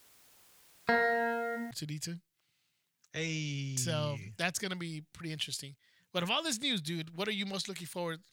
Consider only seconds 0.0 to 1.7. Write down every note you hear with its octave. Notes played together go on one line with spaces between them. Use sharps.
A#3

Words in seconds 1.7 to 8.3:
two D two. Hey. So that's gonna be pretty interesting. But of all this news, dude, what are you most looking forward